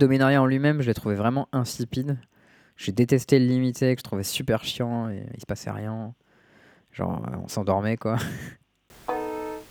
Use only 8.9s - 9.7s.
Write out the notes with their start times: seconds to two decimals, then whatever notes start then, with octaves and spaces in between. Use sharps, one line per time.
9.08 D#3 B3 D#4 A4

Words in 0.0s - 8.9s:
Dominaria en lui-même, je l'ai trouvé vraiment insipide. J'ai détesté le limité, que je trouvais super chiant et il se passait rien. Genre, euh, on s'endormait quoi.